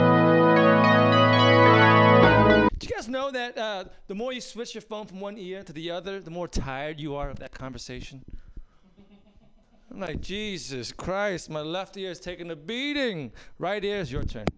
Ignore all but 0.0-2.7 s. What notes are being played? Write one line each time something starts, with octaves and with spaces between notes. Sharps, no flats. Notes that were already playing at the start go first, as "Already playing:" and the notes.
Already playing: A2 E3 B3 B4 D#5
C#5
D#5
B5
C#6
B5
A4
B4
C#5
A1 A2 G#3 D#4 B4
B4